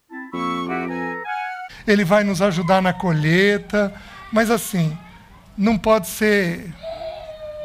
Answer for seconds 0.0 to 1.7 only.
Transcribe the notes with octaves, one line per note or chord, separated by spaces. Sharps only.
C4 E4 A5
F2 A#3 B5 C#6 E6
E4 F#4 G4 D6
A4 B4 G#5 A#5
F#5 G#5 F6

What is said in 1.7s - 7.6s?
Ele vai nos ajudar na colheita, mas assim, não pode ser.